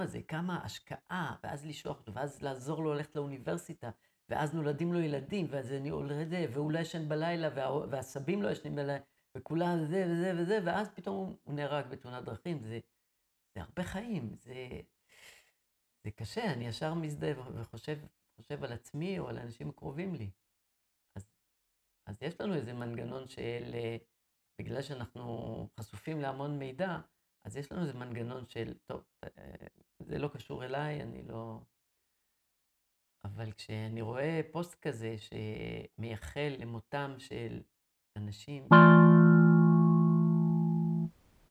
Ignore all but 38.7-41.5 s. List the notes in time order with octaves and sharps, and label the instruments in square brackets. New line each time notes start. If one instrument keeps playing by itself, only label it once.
[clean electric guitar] E3 A3 F4 D5 C6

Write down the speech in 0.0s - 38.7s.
הזה, כמה השקעה, ואז לשלוח אותו, ואז לעזור לו ללכת לאוניברסיטה, ואז נולדים לו ילדים, ואז אני עולה זה, והוא לא ישן בלילה, וה, והסבים לא ישנים בלילה, וכולם זה וזה וזה, ואז פתאום הוא נהרג בתאונת דרכים. זה, זה הרבה חיים, זה, זה קשה, אני ישר מזדהה וחושב חושב על עצמי או על האנשים הקרובים לי. אז, אז יש לנו איזה מנגנון של, בגלל שאנחנו חשופים להמון מידע, אז יש לנו איזה מנגנון של, טוב, זה לא קשור אליי, אני לא... אבל כשאני רואה פוסט כזה שמייחל למותם של אנשים